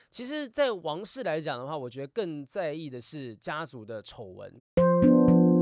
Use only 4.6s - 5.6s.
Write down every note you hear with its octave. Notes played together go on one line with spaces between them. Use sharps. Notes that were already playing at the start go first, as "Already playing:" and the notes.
F3 C5
B3 D4
F3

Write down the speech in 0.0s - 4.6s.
其实，在王室来讲的话，我觉得更在意的是家族的丑闻。